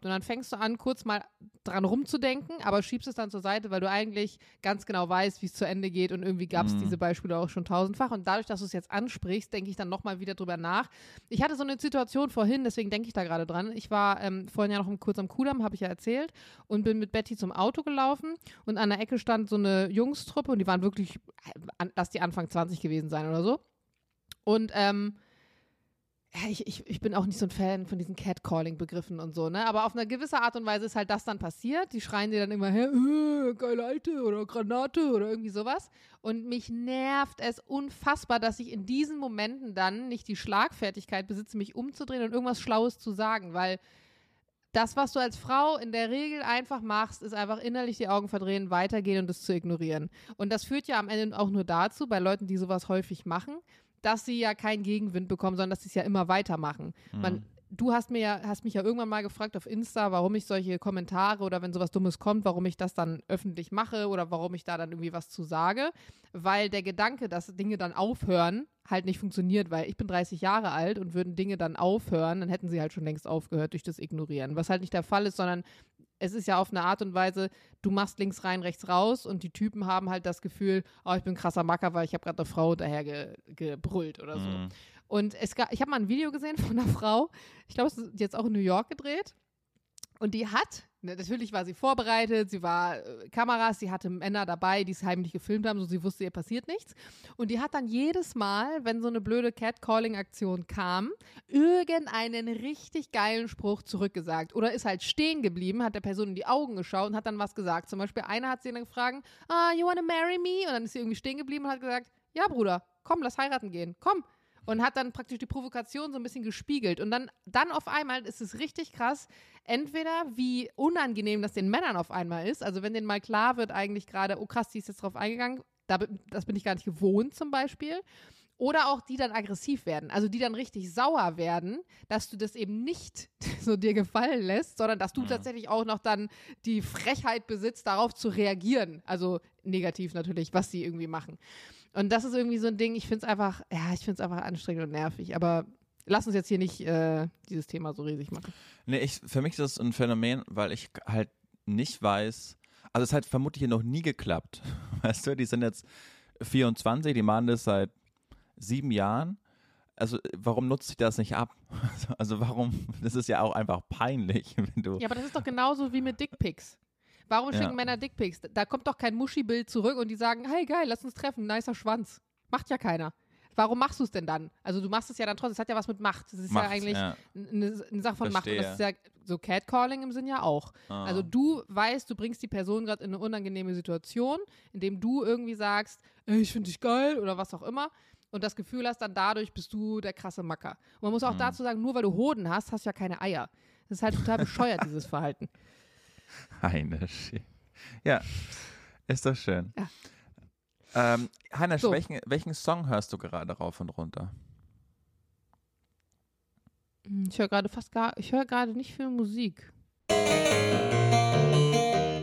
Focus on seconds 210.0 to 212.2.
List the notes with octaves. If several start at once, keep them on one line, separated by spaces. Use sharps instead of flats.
G#2 E4
D4
D#3 D#4
D4
G#2 C#4
A#1
A#2
A#3
D2
D3
A#3
D#2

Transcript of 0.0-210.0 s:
Und dann fängst du an, kurz mal dran rumzudenken, aber schiebst es dann zur Seite, weil du eigentlich ganz genau weißt, wie es zu Ende geht und irgendwie gab es diese Beispiele auch schon tausendfach. Und dadurch, dass du es jetzt ansprichst, denke ich dann nochmal wieder drüber nach. Ich hatte so eine Situation vorhin, deswegen denke ich da gerade dran. Ich war ähm, vorhin ja noch kurz am Kudamm, habe ich ja erzählt, und bin mit Betty zum Auto gelaufen und an der Ecke stand so eine Jungstruppe und die waren wirklich, lass die Anfang 20 gewesen sein oder so. Und ähm, ich, ich, ich bin auch nicht so ein Fan von diesen Catcalling-Begriffen und so, ne? Aber auf eine gewisse Art und Weise ist halt das dann passiert. Die schreien dir dann immer her, äh, geile Alte oder Granate oder irgendwie sowas. Und mich nervt es unfassbar, dass ich in diesen Momenten dann nicht die Schlagfertigkeit besitze, mich umzudrehen und irgendwas Schlaues zu sagen, weil das, was du als Frau in der Regel einfach machst, ist einfach innerlich die Augen verdrehen, weitergehen und es zu ignorieren. Und das führt ja am Ende auch nur dazu, bei Leuten, die sowas häufig machen, dass sie ja keinen Gegenwind bekommen, sondern dass sie es ja immer weitermachen. Man, du hast mir ja, hast mich ja irgendwann mal gefragt auf Insta, warum ich solche Kommentare oder wenn sowas Dummes kommt, warum ich das dann öffentlich mache oder warum ich da dann irgendwie was zu sage. Weil der Gedanke, dass Dinge dann aufhören, halt nicht funktioniert, weil ich bin 30 Jahre alt und würden Dinge dann aufhören, dann hätten sie halt schon längst aufgehört durch das Ignorieren. Was halt nicht der Fall ist, sondern es ist ja auf eine Art und Weise, du machst links rein, rechts raus und die Typen haben halt das Gefühl, oh, ich bin krasser Macker, weil ich habe gerade eine Frau daher ge, gebrüllt oder so. Und es gab, ich habe mal ein Video gesehen von einer Frau, ich glaube, es ist jetzt auch in New York gedreht. Und die hat, natürlich war sie vorbereitet, sie war äh, Kameras, sie hatte Männer dabei, die es heimlich gefilmt haben, so sie wusste, ihr passiert nichts. Und die hat dann jedes Mal, wenn so eine blöde Catcalling-Aktion kam, irgendeinen richtig geilen Spruch zurückgesagt. Oder ist halt stehen geblieben, hat der Person in die Augen geschaut und hat dann was gesagt. Zum Beispiel einer hat sie dann gefragt, ah, you wanna marry me? Und dann ist sie irgendwie stehen geblieben und hat gesagt, ja, Bruder, komm, lass heiraten gehen, komm und hat dann praktisch die Provokation so ein bisschen gespiegelt. Und dann, dann auf einmal ist es richtig krass, entweder wie unangenehm das den Männern auf einmal ist, also wenn denen mal klar wird eigentlich gerade, oh krass, die ist jetzt drauf eingegangen, da, das bin ich gar nicht gewohnt zum Beispiel. Oder auch die dann aggressiv werden, also die dann richtig sauer werden, dass du das eben nicht so dir gefallen lässt, sondern dass du tatsächlich auch noch dann die Frechheit besitzt, darauf zu reagieren. Also negativ natürlich, was sie irgendwie machen. Und das ist irgendwie so ein Ding, ich finde es einfach, ja, ich finde es einfach anstrengend und nervig. Aber lass uns jetzt hier nicht äh, dieses Thema so riesig machen. Nee, ich, für mich ist das ein Phänomen, weil ich halt nicht weiß, also es hat vermutlich noch nie geklappt. Weißt du, die sind jetzt 24, die machen das seit sieben Jahren. Also warum nutzt sich das nicht ab? Also warum, das ist ja auch einfach peinlich, wenn du, Ja, aber das ist doch genauso wie mit Dickpics. Warum Ja. schicken Männer Dickpics? Da kommt doch kein Muschi-Bild zurück und die sagen, hey geil, lass uns treffen, nicer Schwanz. Macht ja keiner. Warum machst du es denn dann? Also du machst es ja dann trotzdem, es hat ja was mit Macht. Das ist Macht, ja eigentlich ja. Eine, eine Sache von Macht. Und das ist Verstehe. ja so Catcalling im Sinn ja auch. Ah. Also du weißt, du bringst die Person gerade in eine unangenehme Situation, indem du irgendwie sagst, ich finde dich geil oder was auch immer. Und das Gefühl hast, dann dadurch bist du der krasse Macker. Und man muss Hm. auch dazu sagen, nur weil du Hoden hast, hast du ja keine Eier. Das ist halt total bescheuert, dieses Verhalten. Eine Shit. Ja, ist doch schön. Ja. Ähm, Hannes, So. welchen, welchen Song hörst du gerade rauf und runter? Ich höre gerade fast gar, ich höre gerade nicht viel Musik.